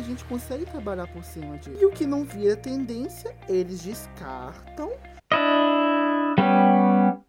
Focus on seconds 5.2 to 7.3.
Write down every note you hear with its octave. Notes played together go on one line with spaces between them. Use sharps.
D4 E4 D#5
G3 B3 C#4 G4